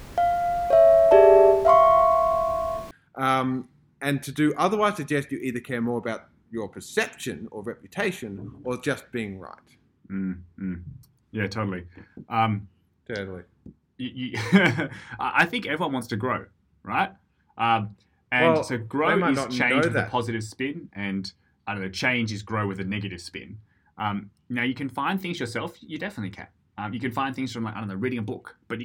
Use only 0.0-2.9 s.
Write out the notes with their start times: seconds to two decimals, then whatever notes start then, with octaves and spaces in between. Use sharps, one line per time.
0.18 F5
0.70 C#5 E5
1.11 G4 G#4 D5 E5 A5
1.65 E5 F5 C6 C#6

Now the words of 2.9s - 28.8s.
Um, and to do otherwise suggests you either care more about your perception or reputation or just being right. Mm, mm. Yeah, totally. Um, Totally. you, you I think everyone wants to grow, right? Um, and Well, so grow is not change with a positive spin, and I don't know, change is grow with a negative spin. Um, now you can find things yourself. You definitely can. Um, you can find things from like I don't know, reading a book, but you